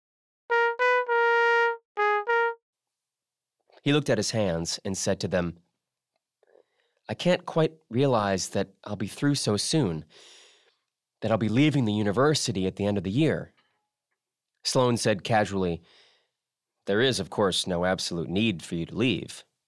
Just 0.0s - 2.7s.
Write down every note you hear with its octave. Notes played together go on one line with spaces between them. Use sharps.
A#4
B4
A#4
G#4
A#4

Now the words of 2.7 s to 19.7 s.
He looked at his hands and said to them, I can't quite realize that I'll be through so soon, that I'll be leaving the university at the end of the year. Sloan said casually, There is, of course, no absolute need for you to leave.